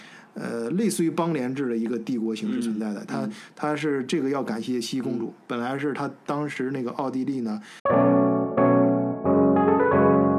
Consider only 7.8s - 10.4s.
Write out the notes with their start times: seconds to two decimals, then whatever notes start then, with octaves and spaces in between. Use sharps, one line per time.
7.85 C#5
7.90 B2 F#3 A3 C#4 D5
8.57 B2 F#3 A3 C#4 C#5
9.24 F#2 C#3 G#3 C#4
9.56 G#4
9.68 A4
9.80 B4
9.91 F#2 C#3 G#3 C#4 C#5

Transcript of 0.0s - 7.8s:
呃，类似于邦联制的一个帝国形式存在的，他他是这个要感谢西西公主。本来是他当时那个奥地利呢，